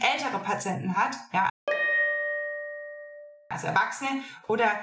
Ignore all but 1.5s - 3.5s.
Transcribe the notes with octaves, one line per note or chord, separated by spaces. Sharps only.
D5 A#6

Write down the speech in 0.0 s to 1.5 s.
ältere Patienten hat, ja,